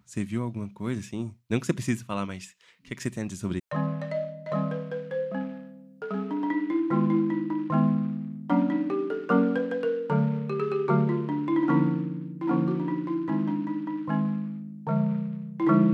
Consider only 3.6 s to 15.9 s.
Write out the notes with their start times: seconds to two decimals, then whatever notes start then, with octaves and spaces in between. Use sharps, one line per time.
3.71 D#3 G3 C4 D5
4.02 D5
4.11 D#5
4.46 D#5
4.52 D#3 G3 C4 D5
4.71 B4
4.91 B4
5.11 C5
5.31 G3 C4
6.02 A4
6.11 G3 C4 G#4
6.31 D4
6.43 D4
6.50 D#4
6.70 E4
6.90 D#3 G#3 B3 F4
7.10 E4
7.30 D#4
7.50 D#4
7.70 D#3 G#3 B3
8.50 F#3 A#3 C#4 D4
8.70 D#4
8.90 G4
9.10 A4
9.29 F#3 A#3 C#4 A#4
9.56 B4
9.71 B4
9.83 A#4
10.10 D3 F#3 A3 A4
10.50 G4
10.60 G#4
10.72 G4
10.88 D3 F#3 A3 F#4
11.09 F4
11.29 D4
11.48 E4
11.56 D#4
11.63 D4
11.68 D3 F3 A#3 C#4 D#4
12.41 E4
12.47 D3 F3 A#3 C#4 D#4
12.68 F#4
12.80 D4
12.88 D#4
13.07 E4
13.28 D#3 G#3 C4 D#4
13.48 D4
13.67 D#4
13.87 D#4
14.07 D#3 G#3 C4
14.87 D3 F3 G#3
15.60 E4
15.67 D3 F3 G#3 D#4